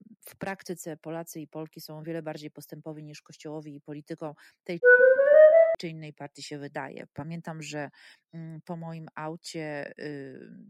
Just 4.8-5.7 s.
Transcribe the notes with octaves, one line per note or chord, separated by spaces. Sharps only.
B4
C5
C#5
D5
D#5
E5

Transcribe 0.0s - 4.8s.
w praktyce Polacy i Polki są o wiele bardziej postępowi niż kościołowi i polityką tej